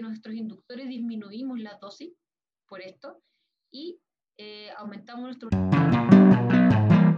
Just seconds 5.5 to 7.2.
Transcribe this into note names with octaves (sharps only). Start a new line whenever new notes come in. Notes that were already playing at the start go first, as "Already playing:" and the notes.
F#2
C#3 E3
A#2
F#3 B3 D4
A#2
F#3 B3
G#2
E3 G3 A#3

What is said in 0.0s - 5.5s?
nuestros inductores disminuimos la dosis por esto y eh, aumentamos nuestro